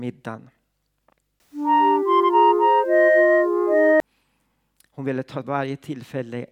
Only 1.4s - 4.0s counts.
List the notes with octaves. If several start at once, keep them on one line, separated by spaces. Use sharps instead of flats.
D4
A#5
G4
F4 C6
C6
G#4 A#5
C5 A#5
F4 D#5
F4
G#4
D#4 D#5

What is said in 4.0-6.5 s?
Hon ville ta varje tillfälle